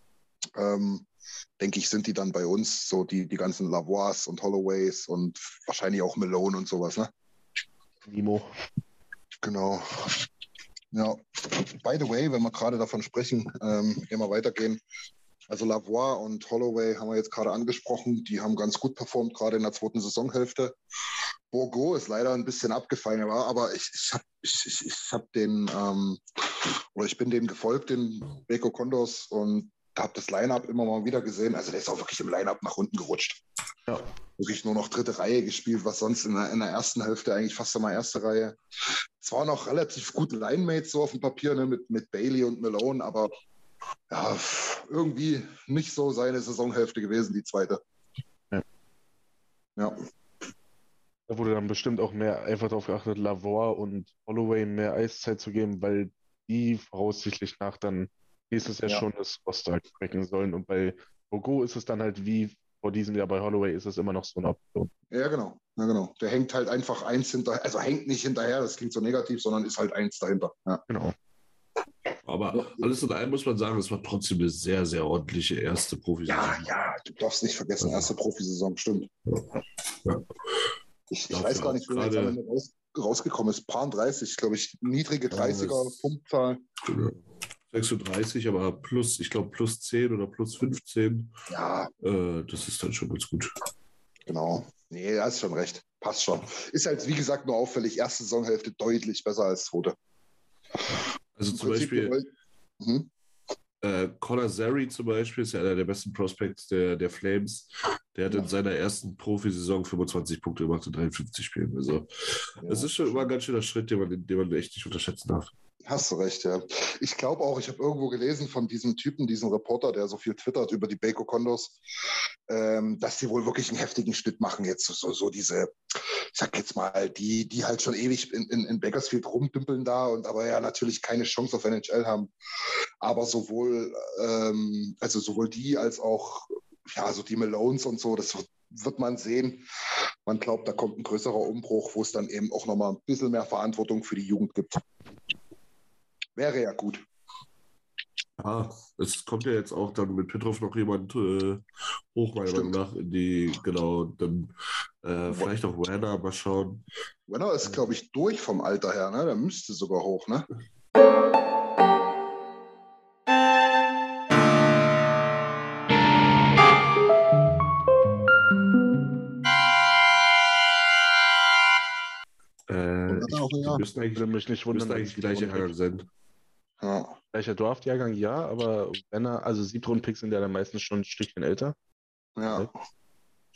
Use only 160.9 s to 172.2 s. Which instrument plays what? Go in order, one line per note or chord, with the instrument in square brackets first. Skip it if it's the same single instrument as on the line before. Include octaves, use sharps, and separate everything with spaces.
[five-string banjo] A3 A#3 C4 C#5
A5
F#3 A#3 G4
[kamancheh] C4 A5
[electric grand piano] A#2 D3 A3 [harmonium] D#5
[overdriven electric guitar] C#2 D4 [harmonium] A#4 A5
[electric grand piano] D2 [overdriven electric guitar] C4 F5 [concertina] G4 G#4 D6
[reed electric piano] G#4
E5
D3
E2
C#6
C5
G#2
F6
G3
B3
C#3
[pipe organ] F5 G5 B5 C6 F6 F#6